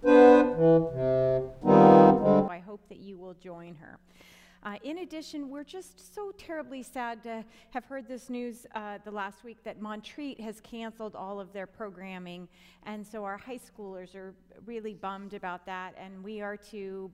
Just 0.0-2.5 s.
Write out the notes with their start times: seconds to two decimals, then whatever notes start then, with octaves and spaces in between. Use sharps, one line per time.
0.05 B3 D4 B4 C5
0.54 E3
0.89 C3
1.64 D#3 F3 G3 B3 C4 D#4
2.20 D3 G3 G#3 C4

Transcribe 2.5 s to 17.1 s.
I hope that you will join her. Uh, in addition, we're just so terribly sad to have heard this news uh, the last week that Montreat has canceled all of their programming. And so our high schoolers are really bummed about that, and we are too.